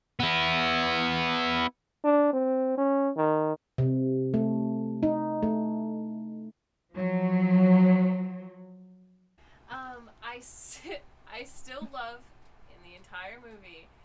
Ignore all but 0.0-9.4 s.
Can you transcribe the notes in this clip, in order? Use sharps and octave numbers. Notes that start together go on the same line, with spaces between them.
B3 E4
D4
C4
C#4
D#3
C3
A3
D#4
A3
F3 F#3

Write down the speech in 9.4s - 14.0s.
Um, I, s- I still love in in the entire movie.